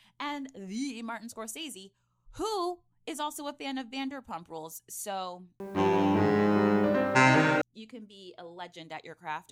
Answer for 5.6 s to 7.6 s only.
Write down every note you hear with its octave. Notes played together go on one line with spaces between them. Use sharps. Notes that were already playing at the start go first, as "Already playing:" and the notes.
Already playing: G3
G2 F3
G#2 D#3
G3
D4
C4
C3
D#4
D#3 D4